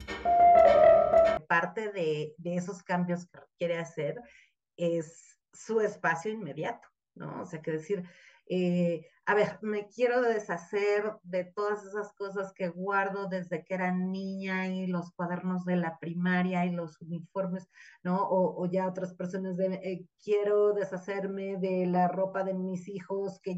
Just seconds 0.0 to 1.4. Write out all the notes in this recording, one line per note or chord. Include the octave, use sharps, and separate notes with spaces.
F5
F5
E5
D5
D#5
E5
E5